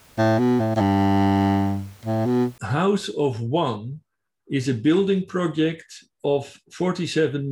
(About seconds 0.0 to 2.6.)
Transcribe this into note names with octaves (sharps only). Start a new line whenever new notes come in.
A2
B2
A2
A2
G2
A2
B2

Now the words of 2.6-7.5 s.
House of One is a building project of 47